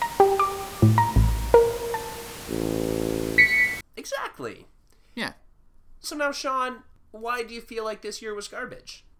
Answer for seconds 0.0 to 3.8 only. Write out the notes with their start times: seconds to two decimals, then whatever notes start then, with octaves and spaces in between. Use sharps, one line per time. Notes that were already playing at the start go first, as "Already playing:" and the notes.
0.02 A#5
0.20 G4
0.40 D6
0.82 A2
0.98 A#5
1.16 A1
1.54 A#4
1.94 A5
2.48 A1
3.38 B6 C#7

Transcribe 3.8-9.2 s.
Exactly. Yeah. So now, Shaun, why do you feel like this year was garbage?